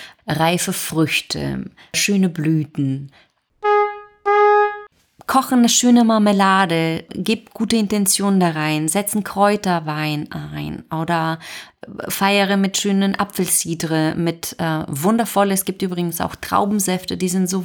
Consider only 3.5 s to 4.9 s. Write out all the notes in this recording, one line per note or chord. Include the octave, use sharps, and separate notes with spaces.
G#4
G#4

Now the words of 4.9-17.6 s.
koche eine schöne Marmelade, gib gute Intentionen da rein, setz einen Kräuterwein ein oder feiere mit schönen Apfelsidre, mit äh, wundervoll, es gibt übrigens auch Traubensäfte, die sind so